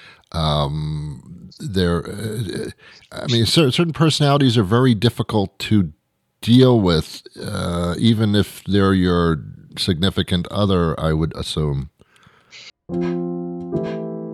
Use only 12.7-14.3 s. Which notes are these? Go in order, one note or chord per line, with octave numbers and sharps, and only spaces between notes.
F3 C4 F4
E3 A3 E4 G4